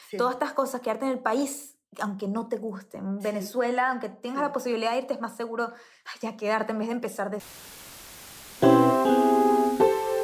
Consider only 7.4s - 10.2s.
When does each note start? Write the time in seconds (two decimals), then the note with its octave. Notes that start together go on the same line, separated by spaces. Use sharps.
8.62 B2 C4 C#4 E4 G4 B4 C5
9.05 B3 C4 G#4
9.80 G4 A4 C5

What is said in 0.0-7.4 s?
Sí. Todas estas cosas, quedarte en el país, aunque no te guste. En sí. Venezuela, aunque tengas sí. la posibilidad de irte, es más seguro ay, ya quedarte en vez de empezar de